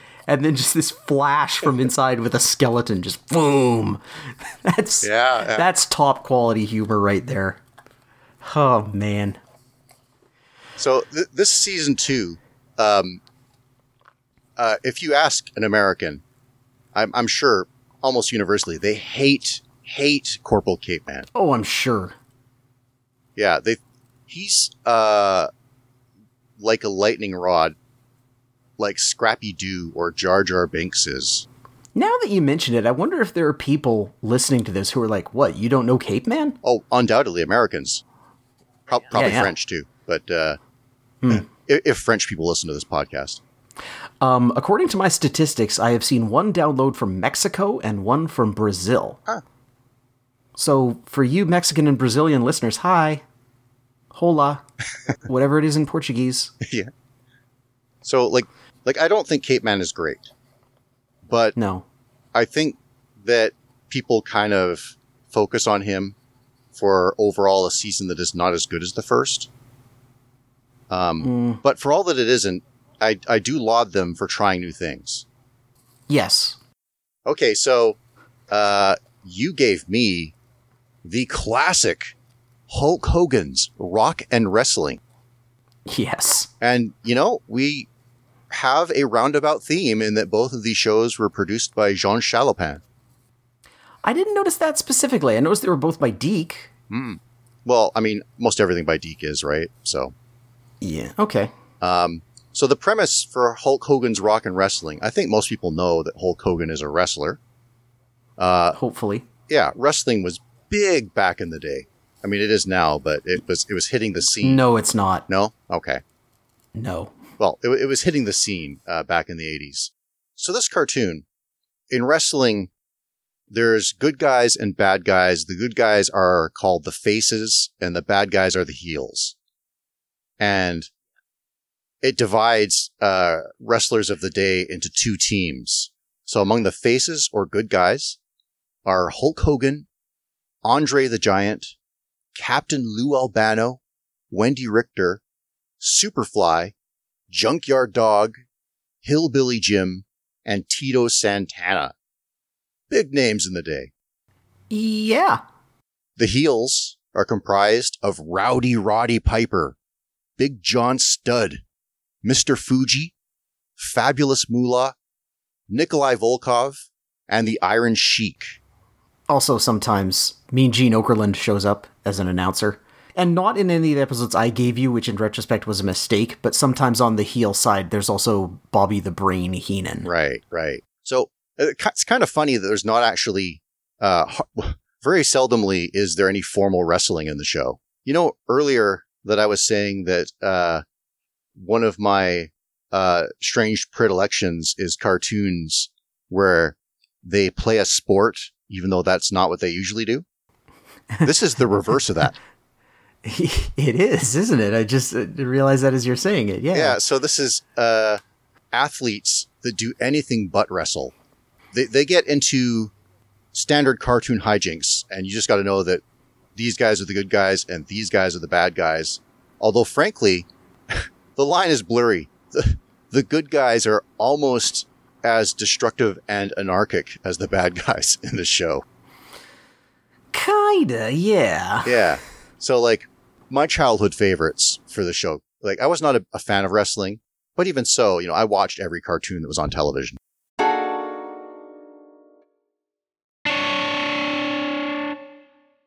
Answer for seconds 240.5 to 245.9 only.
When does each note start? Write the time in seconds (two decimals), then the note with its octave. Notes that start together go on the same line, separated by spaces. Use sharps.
240.59 A#3 D4 D#4 F#4 G#4 A4
243.46 D4 C#5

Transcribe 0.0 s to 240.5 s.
and then just this flash from inside with a skeleton, just boom. That's Yeah, yeah. that's top quality humor right there. Oh man, So th- this season two, um, uh, if you ask an American, I'm, I'm sure almost universally they hate hate Corporal Cape Man. oh I'm sure. Yeah, they he's uh like a lightning rod, like Scrappy Doo or Jar Jar Binks is. Now that you mention it, I wonder if there are people listening to this who are like, "What? You don't know Cape Man?" Oh, undoubtedly Americans, Pro- probably yeah. French too. But uh, if, if French people listen to this podcast, Um, according to my statistics, I have seen one download from Mexico and one from Brazil. Ah. So, for you Mexican and Brazilian listeners, hi, hola, whatever it is in Portuguese. yeah. So like like I don't think Cape Man is great, but No. I think that people kind of focus on him for overall a season that is not as good as the first. Um, But for all that it isn't, I, I do laud them for trying new things. Yes. Okay, so uh, you gave me the classic Hulk Hogan's Rock and Wrestling. Yes. And, you know, we have a roundabout theme in that both of these shows were produced by Jean Chalopin. I didn't notice that specifically. I noticed they were both by DiC. Hmm. Well, I mean, most everything by DiC is, right? So, Yeah. Okay. Um, so the premise for Hulk Hogan's Rock and Wrestling, I think most people know that Hulk Hogan is a wrestler. Uh, Hopefully. Yeah, wrestling was big back in the day. I mean, it is now, but it was it was hitting the scene. No, it's not. No? Okay. No. Well, it, it was hitting the scene uh, back in the 80s. So this cartoon, in wrestling, there's good guys and bad guys. The good guys are called the faces and the bad guys are the heels. And it divides uh, wrestlers of the day into two teams. So among the faces or good guys are Hulk Hogan, Andre the Giant, Captain Lou Albano, Wendi Richter, Superfly, Junkyard Dog, Hillbilly Jim, and Tito Santana. Big names in the day. Yeah. The heels are comprised of Rowdy Roddy Piper, Big John Studd, Mr. Fuji, Fabulous Moolah, Nikolai Volkov, and the Iron Sheik. Also, sometimes Mean Gene Okerlund shows up as an announcer. And not in any of the episodes I gave you, which in retrospect was a mistake, but sometimes on the heel side, there's also Bobby the Brain Heenan. Right, right. So uh, it's kind of funny that there's not actually, uh, very seldomly is there any formal wrestling in the show. You know, earlier that I was saying that, uh, one of my, uh, strange predilections is cartoons where they play a sport, even though that's not what they usually do. This is the reverse of that. it is, isn't it? I just uh, realized that as you're saying it. Yeah. Yeah, so this is uh, athletes that do anything but wrestle. They they get into standard cartoon hijinks, and you just got to know that these guys are the good guys and these guys are the bad guys. Although, frankly, the line is blurry. The, the good guys are almost as destructive and anarchic as the bad guys in the show. Kinda, yeah. Yeah. So like my childhood favorites for the show, like I was not a, a fan of wrestling, but even so, you know, I watched every cartoon that was on television.